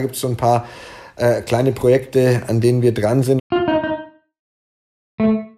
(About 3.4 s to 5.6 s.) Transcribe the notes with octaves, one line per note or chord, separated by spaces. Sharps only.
F4
D#4
D#4
A3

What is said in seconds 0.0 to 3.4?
gibt es so ein paar äh, kleine Projekte, an denen wir dran sind.